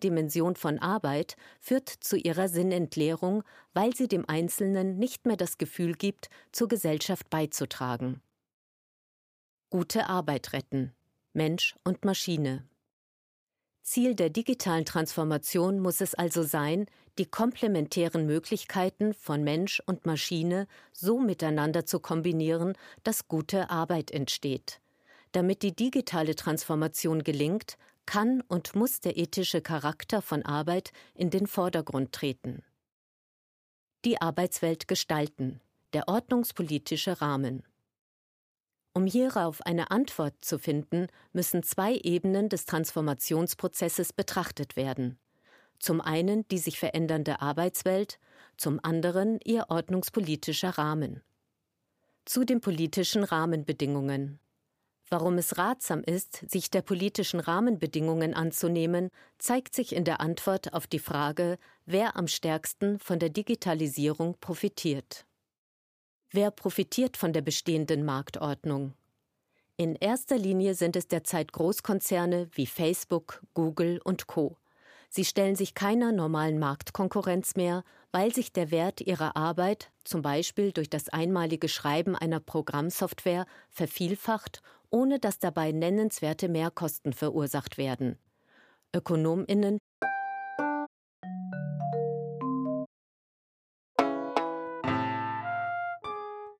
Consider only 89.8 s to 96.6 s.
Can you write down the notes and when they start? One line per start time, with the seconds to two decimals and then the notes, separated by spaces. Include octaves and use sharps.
90.02 G5
90.59 D4
91.23 F#3
91.53 D3
91.80 F5
91.93 A#4
92.41 C4
92.65 D#5
93.99 C#3 E3 C#4 B4
94.36 E3
94.84 A2 C3 A5
95.43 F5
96.04 G#4 D6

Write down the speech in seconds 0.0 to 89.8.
Dimension von Arbeit führt zu ihrer Sinnentleerung, weil sie dem Einzelnen nicht mehr das Gefühl gibt, zur Gesellschaft beizutragen. Gute Arbeit retten. Mensch und Maschine. Ziel der digitalen Transformation muss es also sein, die komplementären Möglichkeiten von Mensch und Maschine so miteinander zu kombinieren, dass gute Arbeit entsteht. Damit die digitale Transformation gelingt, kann und muss der ethische Charakter von Arbeit in den Vordergrund treten. Die Arbeitswelt gestalten, der ordnungspolitische Rahmen. Um hierauf eine Antwort zu finden, müssen zwei Ebenen des Transformationsprozesses betrachtet werden. Zum einen die sich verändernde Arbeitswelt, zum anderen ihr ordnungspolitischer Rahmen. Zu den politischen Rahmenbedingungen. Warum es ratsam ist, sich der politischen Rahmenbedingungen anzunehmen, zeigt sich in der Antwort auf die Frage, wer am stärksten von der Digitalisierung profitiert. Wer profitiert von der bestehenden Marktordnung? In erster Linie sind es derzeit Großkonzerne wie Facebook, Google und Co. Sie stellen sich keiner normalen Marktkonkurrenz mehr, weil sich der Wert ihrer Arbeit, zum Beispiel durch das einmalige Schreiben einer Programmsoftware, vervielfacht, ohne dass dabei nennenswerte Mehrkosten verursacht werden. Ökonominnen